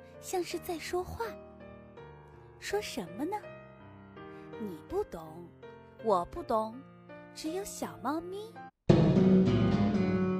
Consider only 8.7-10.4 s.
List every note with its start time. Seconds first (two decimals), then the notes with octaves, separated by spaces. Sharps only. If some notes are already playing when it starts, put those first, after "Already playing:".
8.89 D#3 F#3 A3
9.15 D2 F#3 G3 B3
9.45 B1 A2 E3 F3
9.71 G2 D3 F3 G#3
9.94 F#3